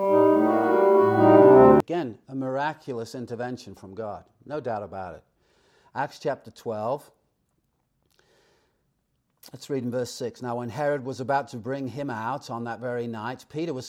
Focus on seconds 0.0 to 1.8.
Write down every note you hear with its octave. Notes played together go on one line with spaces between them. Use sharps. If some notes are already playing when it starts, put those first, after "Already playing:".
Already playing: G3
A2 D#4
A2
D#4
A#3 F#4
G3
A2
F#4
A2
G3 D#4
C3 D4
D2 C4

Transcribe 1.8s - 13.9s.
Again, a miraculous intervention from God, no doubt about it. Acts chapter 12. Let's read in verse 6. Now, when Herod was about to bring him out on that very night, Peter was